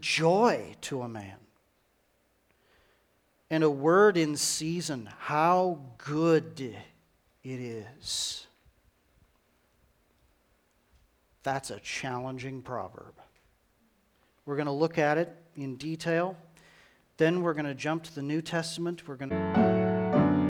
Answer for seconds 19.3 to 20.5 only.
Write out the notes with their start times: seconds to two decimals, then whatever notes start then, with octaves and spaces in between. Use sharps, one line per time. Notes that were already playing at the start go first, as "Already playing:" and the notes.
Already playing: F#2 E3 A3 A5
19.54 A2 F#3 A3 F#5
20.13 F#2 D3 B3 D5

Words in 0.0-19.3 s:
joy to a man. And a word in season, how good it is. That's a challenging proverb. We're going to look at it in detail. Then we're going to jump to the New Testament. We're going